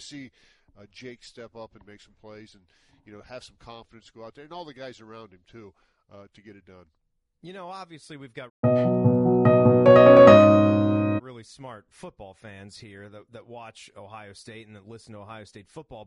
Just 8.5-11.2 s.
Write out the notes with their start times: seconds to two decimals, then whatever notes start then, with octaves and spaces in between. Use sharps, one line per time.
8.63 B2 D#5
8.84 F#3
9.04 B2
9.25 F#3
9.45 B2 D#5
9.65 B2
9.86 B2 C#5
9.96 D#5
10.06 C#4 C#5
10.17 C#5
10.27 G#2 D#5